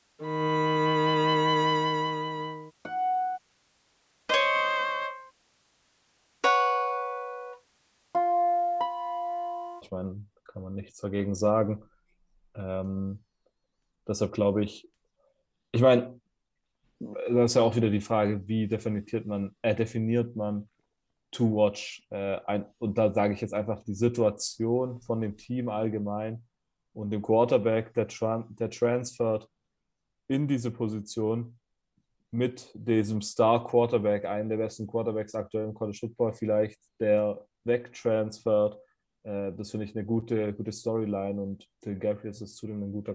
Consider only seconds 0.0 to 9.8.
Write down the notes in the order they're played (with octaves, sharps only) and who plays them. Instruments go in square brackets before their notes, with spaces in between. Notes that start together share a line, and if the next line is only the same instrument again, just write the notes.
[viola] D#3 B5
[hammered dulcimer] F#5
[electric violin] C5 [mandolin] C#5 D#5
[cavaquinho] B4 C#5 F#5
[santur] F4
B5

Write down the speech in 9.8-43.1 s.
Ich meine, kann man nichts dagegen sagen. Ähm, deshalb glaube ich, ich meine, das ist ja auch wieder die Frage, wie definiert man, äh, definiert man to watch äh, ein, und da sage ich jetzt einfach die Situation von dem Team allgemein und dem Quarterback, der, tran der transfert in diese Position, mit diesem Star-Quarterback, einen der besten Quarterbacks aktuell im College Football, vielleicht der wegtransfert. Äh, das finde ich eine gute, gute Storyline und Till Gabriels ist zudem ein guter